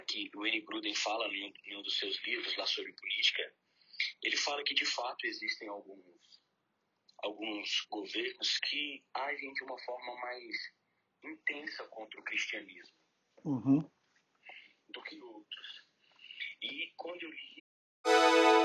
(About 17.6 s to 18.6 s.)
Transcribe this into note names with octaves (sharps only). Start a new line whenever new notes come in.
E4 A4 B4 F#5 D#6